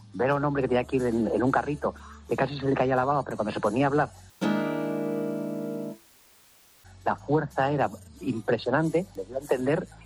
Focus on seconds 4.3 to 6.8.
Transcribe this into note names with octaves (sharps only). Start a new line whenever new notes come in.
D#3 G#3 A#3 D4 E4 A#4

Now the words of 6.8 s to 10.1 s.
la fuerza era impresionante. Le dio a entender